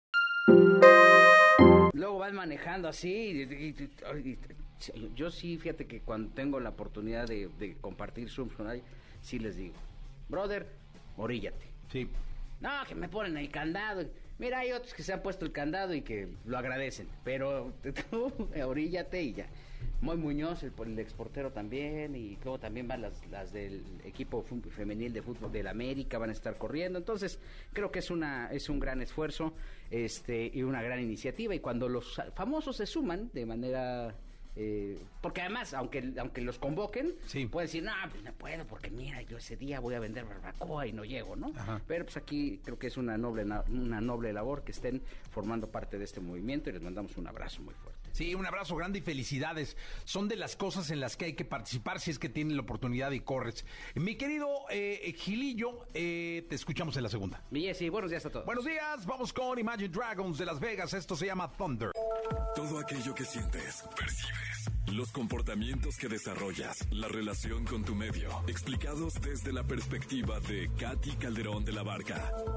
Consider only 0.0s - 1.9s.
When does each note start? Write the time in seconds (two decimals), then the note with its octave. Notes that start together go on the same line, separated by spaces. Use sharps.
0.14 F6
0.48 F3 G3
0.82 C5 D#5
1.59 F2 F3 G3 C6